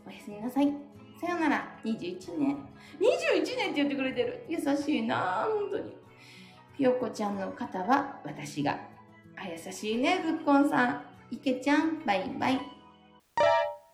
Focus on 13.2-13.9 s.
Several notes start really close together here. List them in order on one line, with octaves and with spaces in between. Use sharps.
A#5 D5 E5 G#5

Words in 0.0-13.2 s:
おやすみなさい。さよなら、21年。21年って言ってくれてる。優しいな本当に。ひよこちゃんの肩は私が。あ、優しいね、ぶっこんさん。いけちゃん、バイバイ。